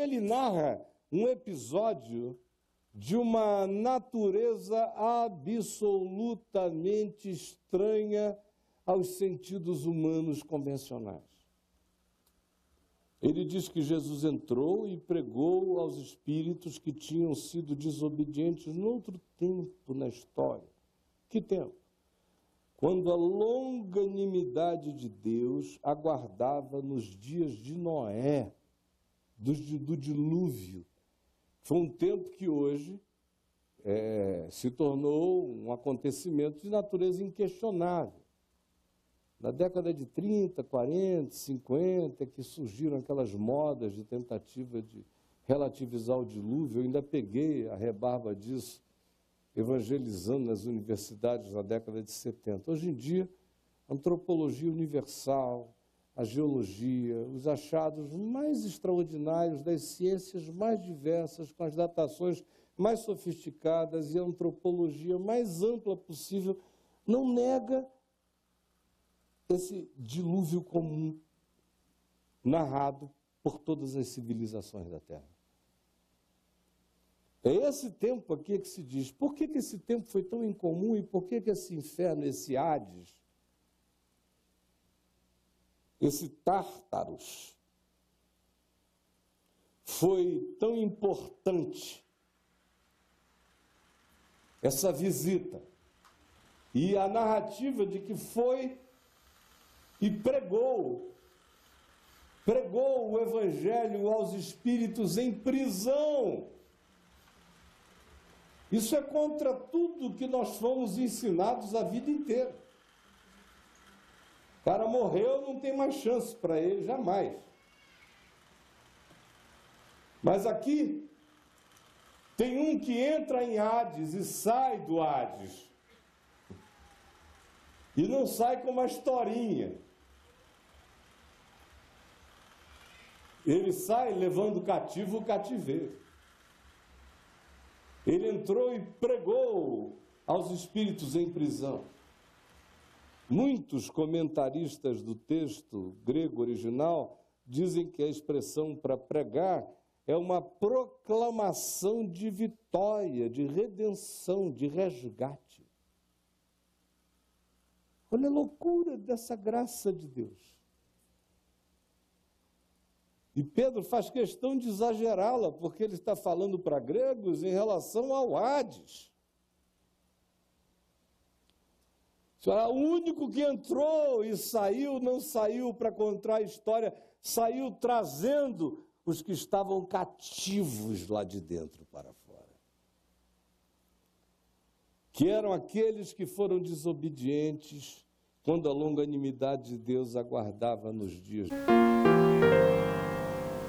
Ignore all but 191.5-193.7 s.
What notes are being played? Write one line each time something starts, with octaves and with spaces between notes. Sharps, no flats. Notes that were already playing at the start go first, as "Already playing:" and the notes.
Already playing: C#4
A#3 F4
E3 G4
G1 A#4
C5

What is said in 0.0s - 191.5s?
ele narra um episódio de uma natureza absolutamente estranha aos sentidos humanos convencionais. Ele diz que Jesus entrou e pregou aos espíritos que tinham sido desobedientes no outro tempo na história. Que tempo? Quando a longanimidade de Deus aguardava nos dias de Noé, do, do dilúvio. Foi um tempo que hoje é, se tornou um acontecimento de natureza inquestionável. Na década de 30, 40, 50, que surgiram aquelas modas de tentativa de relativizar o dilúvio, eu ainda peguei a rebarba disso, evangelizando nas universidades na década de 70. Hoje em dia, antropologia universal, a geologia, os achados mais extraordinários das ciências mais diversas, com as datações mais sofisticadas e a antropologia mais ampla possível, não nega esse dilúvio comum narrado por todas as civilizações da Terra. É esse tempo aqui que se diz, por que, que esse tempo foi tão incomum e por que, que esse inferno, esse Hades, esse Tártaros, foi tão importante essa visita e a narrativa de que foi e pregou, pregou o Evangelho aos espíritos em prisão. Isso é contra tudo que nós fomos ensinados a vida inteira. O cara morreu, não tem mais chance para ele, jamais. Mas aqui, tem um que entra em Hades e sai do Hades. E não sai com uma historinha. Ele sai levando cativo o cativeiro. Ele entrou e pregou aos espíritos em prisão. Muitos comentaristas do texto grego original dizem que a expressão para pregar é uma proclamação de vitória, de redenção, de resgate. Olha a loucura dessa graça de Deus. E Pedro faz questão de exagerá-la, porque ele está falando para gregos em relação ao Hades. O único que entrou e saiu, não saiu para contar a história, saiu trazendo os que estavam cativos lá de dentro para fora. Que eram aqueles que foram desobedientes quando a longanimidade de Deus aguardava nos dias